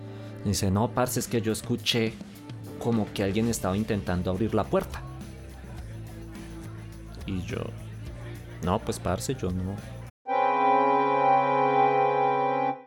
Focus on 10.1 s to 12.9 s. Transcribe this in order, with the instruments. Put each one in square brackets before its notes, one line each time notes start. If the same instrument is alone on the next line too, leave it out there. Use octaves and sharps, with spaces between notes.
[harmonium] C#3 C4 C#4 B4 G5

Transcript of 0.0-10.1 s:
Y dice, no, parce, es que yo escuché como que alguien estaba intentando abrir la puerta. Y yo, no, pues, parce, yo no,